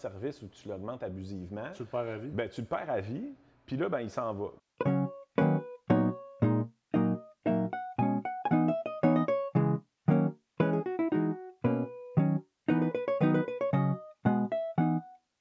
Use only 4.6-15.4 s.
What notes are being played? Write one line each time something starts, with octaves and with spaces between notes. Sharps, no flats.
B4
C#3 F#3 C#4 C#5
D#3 F#3 A#3 C#4 B4
A#2 F#3 B3 D#4 C#5
A#2 G#3 D#4
A#2 F#3 A#3 D#4 D#5
A#2 F#3 A#3 D#4 E5
F#5
B2 G#3 C#4 G#5
F#5
G#5
E3 B3 D#4 F#5
E5
D#5
E3 B3 D#4 C#5
D#5
C#5
C#3 E3 G#3
D#3 F#3 A#3 C#4
E3 G#3 C#4 B4
G#4
F#4
E4
E3 G#3 D#4 F#4
B2 A#3 C#4 B4
D#3 F#3 C#4
E3 B3 D#4 B4
B4
B4
C#5
D#3 F#3 B3 D#4 B4
B4
B4
C#5
C#3 F#3 C#4 D#5
B2 G#3 B3 F#5
E5
E3 B3 D#4 F#5